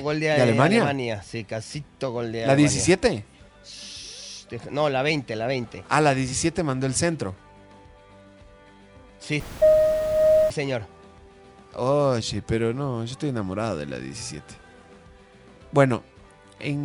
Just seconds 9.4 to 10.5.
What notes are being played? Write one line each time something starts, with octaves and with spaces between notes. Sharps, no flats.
D#5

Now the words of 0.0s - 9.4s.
gol de Alemania? Sí, casito gol de ¿La Alemania. 17? Deja- No, la 20, la 20. Ah, la 17 mandó el centro. Sí,